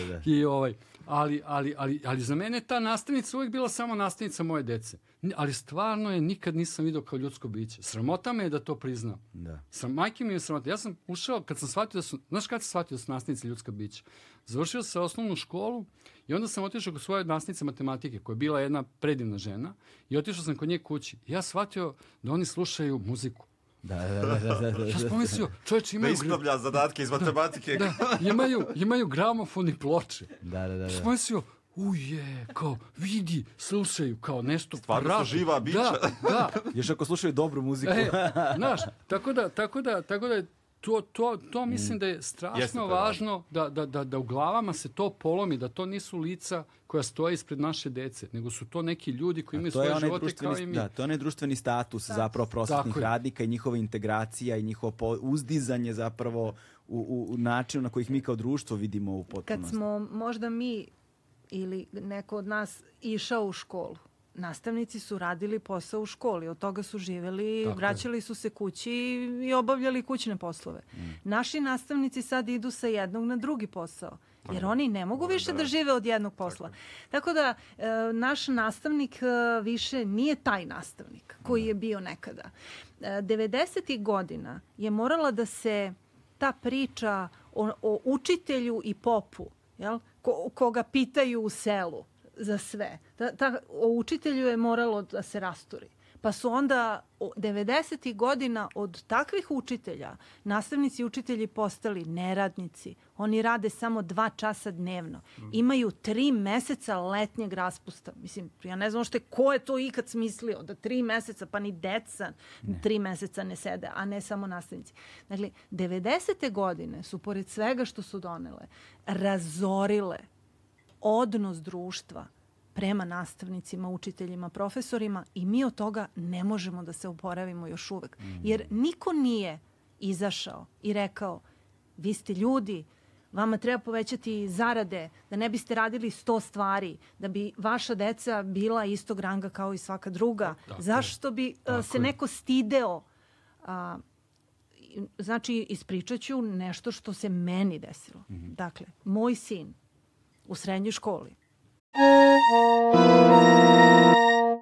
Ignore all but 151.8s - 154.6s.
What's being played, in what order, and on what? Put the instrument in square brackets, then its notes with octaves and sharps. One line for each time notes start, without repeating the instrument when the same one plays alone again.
[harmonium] C#4 G#5 [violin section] A#5
[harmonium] A#3
[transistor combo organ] F3 B3 E4 [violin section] B4
[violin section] A#5 A#6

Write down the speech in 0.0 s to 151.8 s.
I ovaj, ali, ali, ali, ali za mene ta nastavnica uvijek bila samo nastavnica moje dece. Ali stvarno je nikad nisam vidio kao ljudsko biće. Sramota me je da to priznam. Da. Sram, majke mi je sramota. Ja sam ušao, kad sam shvatio da su, znaš kad sam shvatio da su nastavnici ljudska bića? Završio sam osnovnu školu i onda sam otišao kod svoje nastavnice matematike, koja je bila jedna predivna žena, i otišao sam kod nje kući. Ja shvatio da oni slušaju muziku. Da, da, da, da, da, da. Ja sam pomislio, čovječ imaju... Da ispravlja zadatke iz matematike. Da, da, imaju, imaju gramofon i ploče. Da, da, da. da. Ja sam pomislio, uje, kao, vidi, slušaju, kao nešto. Stvarno pravi. su živa bića. Da, da. Još ako slušaju dobru muziku. E, znaš, tako da, tako da, tako da je to, to, to mislim da je strašno Jeste, važno da, da, da, da u glavama se to polomi, da to nisu lica koja stoje ispred naše dece, nego su to neki ljudi koji imaju svoje živote kao i mi. Da, to je onaj društveni status da. zapravo prosvetnih radnika i njihova integracija i njihovo uzdizanje zapravo u, u, u načinu na kojih mi kao društvo vidimo u potpunosti. Kad smo možda mi ili neko od nas išao u školu, nastavnici su radili posao u školi, od toga su živeli, Tako vraćali je. su se kući i obavljali kućne poslove. Mm. Naši nastavnici sad idu sa jednog na drugi posao, jer Tako. oni ne mogu više da, da žive od jednog posla. Tako, Tako da e, naš nastavnik e, više nije taj nastavnik koji da. je bio nekada. E, 90. godina je morala da se ta priča o, o učitelju i popu, jel, ko, koga pitaju u selu, za sve. Ta, ta, o učitelju je moralo da se rasturi. Pa su onda 90. godina od takvih učitelja, nastavnici i učitelji postali neradnici. Oni rade samo dva časa dnevno. Imaju tri meseca letnjeg raspusta. Mislim, ja ne znam je, ko je to ikad smislio da tri meseca, pa ni deca ne. tri meseca ne sede, a ne samo nastavnici. Dakle, 90. godine su, pored svega što su donele, razorile odnos društva prema nastavnicima, učiteljima, profesorima i mi od toga ne možemo da se oporavimo još uvek. Mm. Jer niko nije izašao i rekao vi ste ljudi, vama treba povećati zarade, da ne biste radili sto stvari, da bi vaša deca bila istog ranga kao i svaka druga. Tako Zašto bi uh, se neko stideo? Uh, znači, ispričat ću nešto što se meni desilo. Mm -hmm. Dakle, moj sin u srednjoj školi